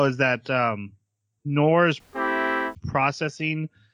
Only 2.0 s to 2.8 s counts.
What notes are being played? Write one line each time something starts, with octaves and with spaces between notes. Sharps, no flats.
A3 C4 E4 G4